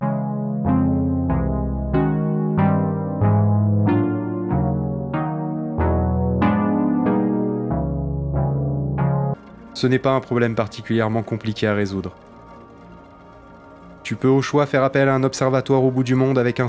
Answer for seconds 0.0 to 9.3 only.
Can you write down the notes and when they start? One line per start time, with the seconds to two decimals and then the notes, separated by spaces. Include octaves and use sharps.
0.01 C#3 E3 G#3
0.65 F2 C#3 F3 G#3 C4
1.29 C2 C3 E3 G#3
1.94 D#3 G#3 C#4 F#4
2.57 G2 D#3 G3 C4
3.21 G#2 E3 G#3
3.85 A2 F#3 A#3 D4 F4
4.49 D#2 C#3 F#3 A#3
5.13 D#3 F#3 A#3 D#4
5.78 E2 B2 F#3
6.41 G#2 F3 G#3 B3 D4
7.05 B2 G3 A#3 D#4 G#4
7.70 C#2 C#3 E3
8.34 D2 C#3 E3 G3
8.98 C#3 F3 G#3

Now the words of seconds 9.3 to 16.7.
ce n'est pas un problème particulièrement compliqué à résoudre. Tu peux au choix faire appel à un observatoire au bout du monde avec un